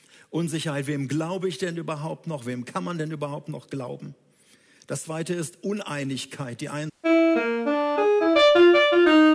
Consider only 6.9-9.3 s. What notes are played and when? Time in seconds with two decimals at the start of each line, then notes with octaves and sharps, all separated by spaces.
7.05 E4
7.35 A#3
7.66 D4
7.98 G#4
8.21 E4
8.36 D5
8.55 F4
8.74 D5
8.92 F4
9.06 D#4